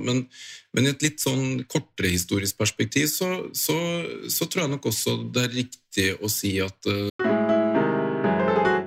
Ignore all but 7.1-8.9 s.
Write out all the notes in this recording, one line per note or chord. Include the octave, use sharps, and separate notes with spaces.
F#4
A2 G#3 E4
E4
C3 D#3 G#3
F#2 E3 G#3
C5
A4
G#4
F#4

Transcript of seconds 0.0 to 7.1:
Men, men i et litt sånn kortere historisk perspektiv så, så, så, tror jeg nok også det er riktig å si at